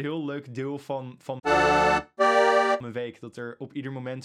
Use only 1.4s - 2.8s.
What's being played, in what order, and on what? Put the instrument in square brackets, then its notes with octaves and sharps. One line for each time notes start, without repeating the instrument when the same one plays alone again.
[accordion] D2 F3 D4 A4 F#5 A5
A#3 G4 D5